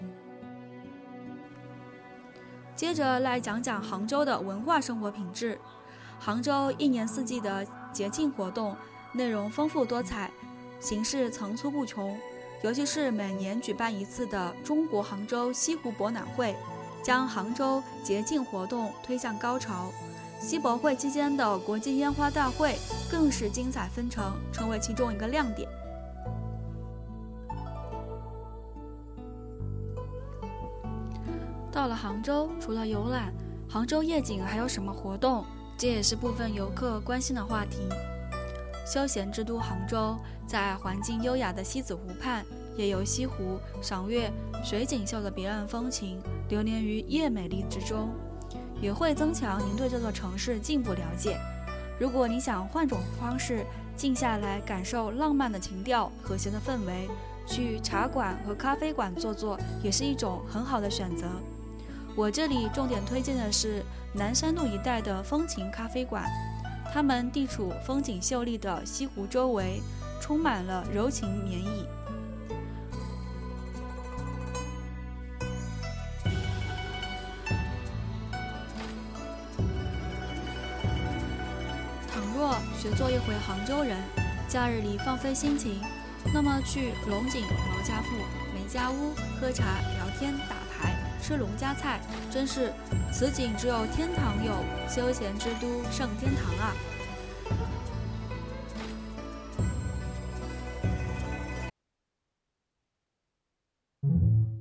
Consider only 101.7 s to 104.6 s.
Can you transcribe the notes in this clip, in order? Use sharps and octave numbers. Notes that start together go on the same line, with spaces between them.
C#3
E3
E2
A2